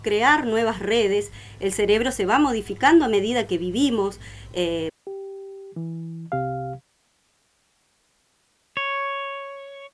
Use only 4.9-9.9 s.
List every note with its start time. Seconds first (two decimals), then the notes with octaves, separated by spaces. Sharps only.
5.07 G4
5.76 E3
6.32 C2 C3 G4 F5
8.77 C#5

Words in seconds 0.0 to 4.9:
crear nuevas redes. El cerebro se va modificando a medida que vivimos.